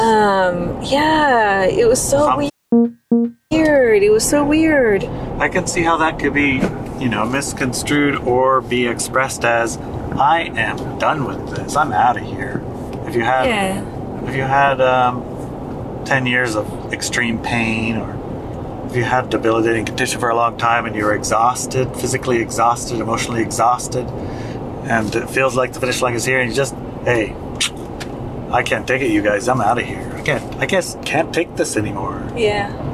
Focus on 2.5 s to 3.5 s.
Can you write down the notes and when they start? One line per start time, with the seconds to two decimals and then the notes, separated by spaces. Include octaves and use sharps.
2.72 A#3
3.12 A#3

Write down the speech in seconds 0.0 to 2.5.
um yeah it was so Something.